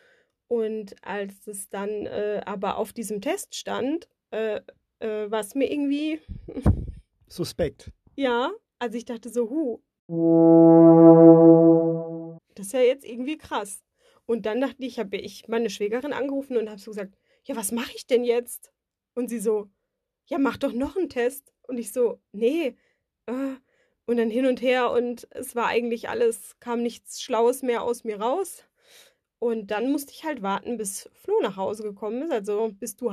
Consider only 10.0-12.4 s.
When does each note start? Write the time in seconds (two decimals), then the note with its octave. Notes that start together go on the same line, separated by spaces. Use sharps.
10.11 E3